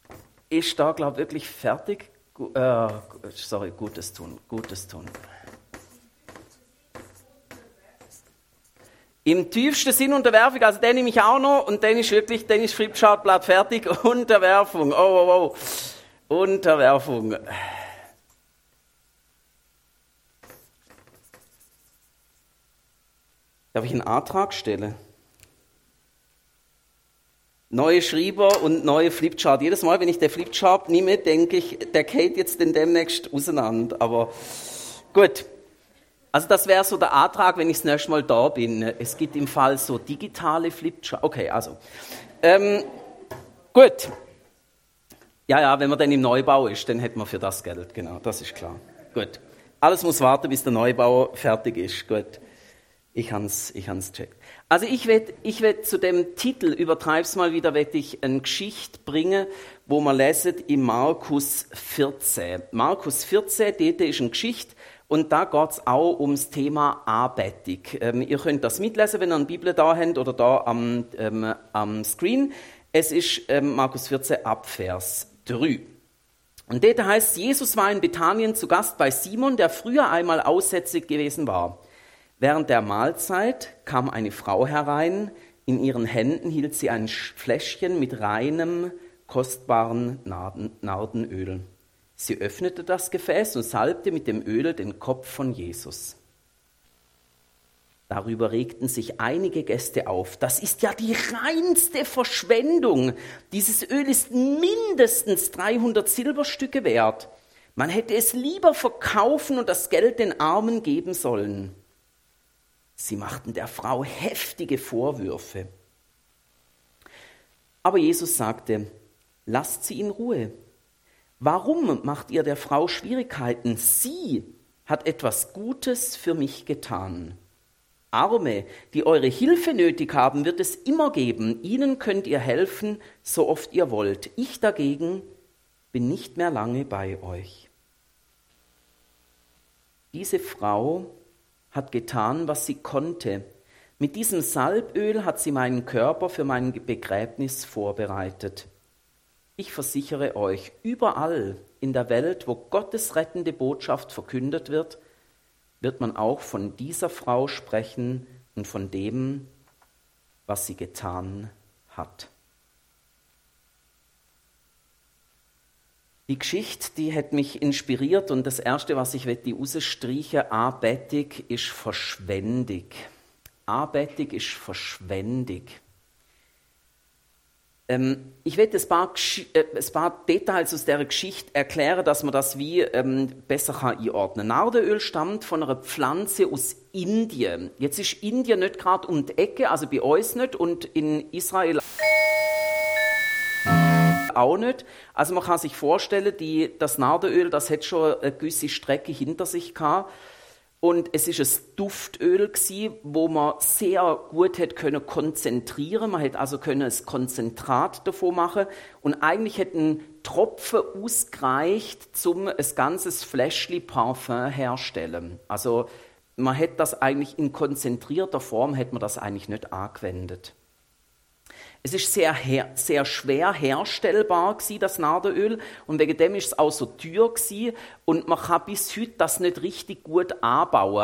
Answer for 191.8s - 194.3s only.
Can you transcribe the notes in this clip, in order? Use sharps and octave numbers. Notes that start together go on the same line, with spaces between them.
D#5 A5 A#6 C#7
A6
E2 G2 C#4 F5 E6